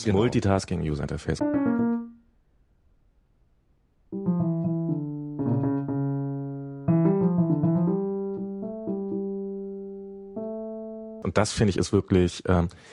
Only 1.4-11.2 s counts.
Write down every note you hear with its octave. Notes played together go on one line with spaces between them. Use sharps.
D4
C#4
A#3
A#3
G3
F3
E3
E3
D3
C#3
A#2
C#3
C#3
C#3
E3
G3
F3
E3
D3
E3
F3
G3
G3
A3
G3
G3
A3